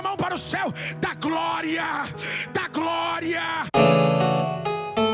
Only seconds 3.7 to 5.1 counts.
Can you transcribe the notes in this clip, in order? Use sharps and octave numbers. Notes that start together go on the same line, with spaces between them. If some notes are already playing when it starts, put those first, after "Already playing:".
C#3 E3 A3 D4 G#4
F#4
G#4
A3 A4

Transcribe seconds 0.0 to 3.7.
mão para o céu da glória, da glória.